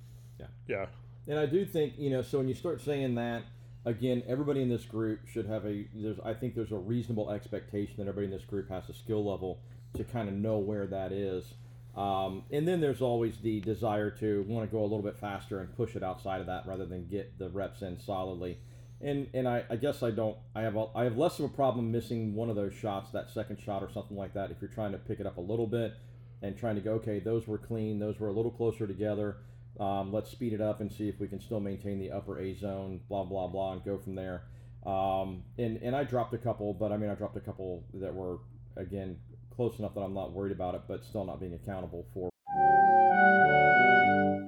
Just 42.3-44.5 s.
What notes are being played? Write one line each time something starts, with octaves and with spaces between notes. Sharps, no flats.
D2 C3 F#3 G5
A2 F#3
A2 G3 F#5
D2 D3 F#3 F#5
C2 B2 G3
G2 D3 G3